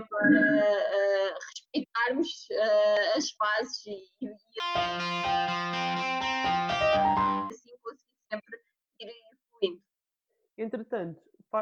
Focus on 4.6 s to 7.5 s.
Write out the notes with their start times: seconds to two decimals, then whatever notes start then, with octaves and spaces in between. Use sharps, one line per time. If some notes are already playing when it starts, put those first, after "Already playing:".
Already playing: F4
4.75 F3 F5
5.00 F4
5.24 F3 G5
5.48 F3
5.73 C4
5.97 C4
6.21 C4 A#5
6.44 F3 G5
6.69 G4 F5
6.81 D#5
6.93 G2 G5
7.05 A#5
7.17 G2 C6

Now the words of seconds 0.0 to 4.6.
para uh, respeitarmos uh, as fases e, e